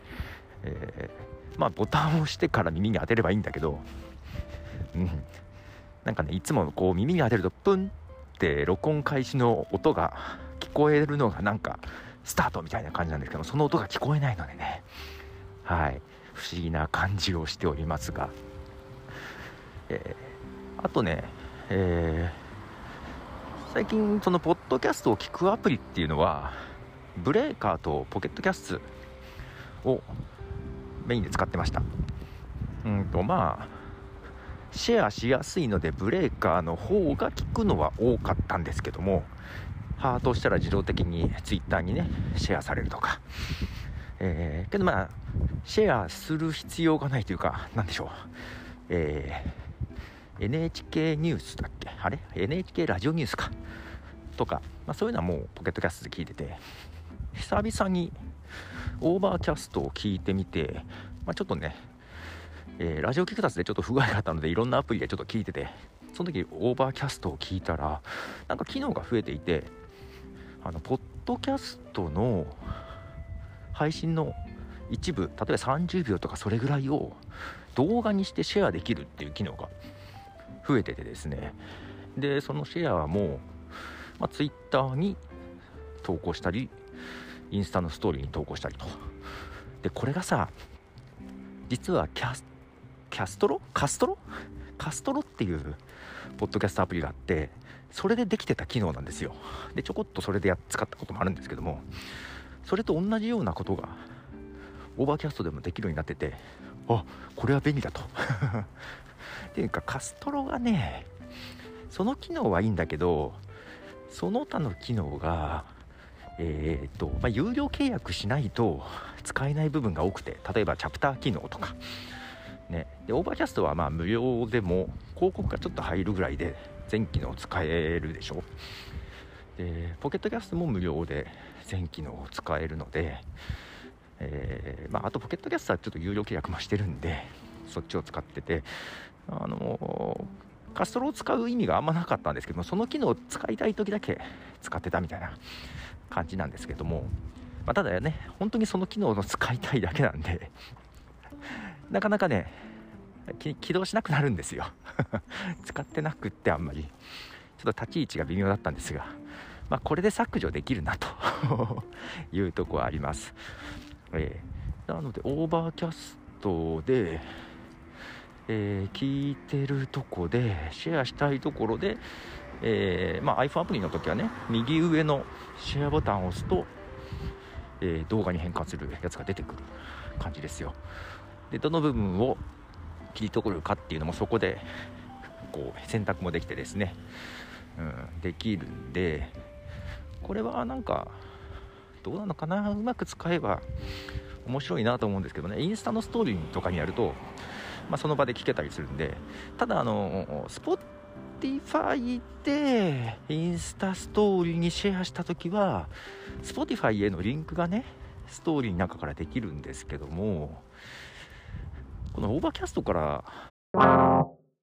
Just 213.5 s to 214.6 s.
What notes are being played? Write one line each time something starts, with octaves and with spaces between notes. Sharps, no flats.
F2 C3 F#3 G#3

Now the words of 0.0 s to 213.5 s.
えー、まあボタンを押してから耳に当てればいいんだけど、うん。なんかね、いつもこう耳に当てるとプンって録音開始の音が聞こえるのがなんかスタートみたいな感じなんですけどその音が聞こえないのでね。はい。不思議な感じをしておりますが、えー、あとね、えー、最近そのポッドキャストを聞くアプリっていうのはブレーカーとポケットキャストをメインで使ってました。うんとまあシェアしやすいのでブレーカーの方が効くのは多かったんですけども ハートしたら自動的に Twitter にねシェアされるとか、えー、けどまあシェアする必要がないというか何でしょう。えー、NHK ニュースだっけ？あれ ?NHK ラジオニュースか。とか、まあ、そういうのはもう Pocket Casts で聞いてて 久々に Overcast を聞いてみて、まあ、ちょっとねえー、ラジオ聞くたつでちょっと不具合があったのでいろんなアプリでちょっと聞いてて その時 Overcast を聞いたら なんか機能が増えていてあのポッドキャストの配信の 一部例えば30秒とかそれぐらいを 動画にしてシェアできるっていう機能が増えててですね。でそのシェアはもう、まあ、Twitter に 投稿したりインスタのストーリーに投稿したりと。でこれがさ実はキャスキャストロ？カストロ？カストロっていうポッドキャストアプリがあってそれでできてた機能なんですよ。でちょこっとそれでや使ったこともあるんですけどもそれと同じようなことが Overcast でもできるようになってて あこれは便利だと。っていうか Castro がね その機能はいいんだけどその他の機能がえーとまあ、有料契約しないと使えない部分が多くて例えばチャプター機能とか ね、で Overcast はまあ無料でも広告がちょっと入るぐらいで 全機能使えるでしょ。でポケットキャストも無料で全機能使えるので、えー、まあ、あとポケットキャストはちょっと有料契約もしてるんでそっちを使っててあのカストロを使う意味があんまなかったんですけどもその機能を使いたい時だけ使ってたみたいな感じなんですけども、まあ、ただね本当にその機能の使いたいだけなんでなかなかね、起動しなくなるんですよ。使ってなくってあんまり。ちょっと立ち位置が微妙だったんですが、まあ、これで削除できるなというとこはあります。えー、なので Overcast で、えー、聞いてるとこでシェアしたいところで、えー、まあ、iPhone アプリの時はね右上の シェアボタンを押すと、え、動画に変換するやつが出てくる感じですよでどの部分を切り取るかっていうのもそこでこう選択もできてですね、うん、できるんでこれはなんかどうなのかな？うまく使えば面白いなと思うんですけどね。インスタのストーリーとかにやると、まあ、その場で聞けたりするんで ただあの Spotify でインスタストーリーにシェアした時は Spotify へのリンクがね ストーリーの中からできるんですけども この Overcast から